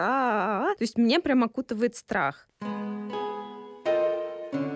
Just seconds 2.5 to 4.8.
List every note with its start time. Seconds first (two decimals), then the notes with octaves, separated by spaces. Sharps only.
2.62 G#3 B3
3.10 B3 G#4
3.86 F4 A4 A#4 D#5 G5
4.53 D3 C#4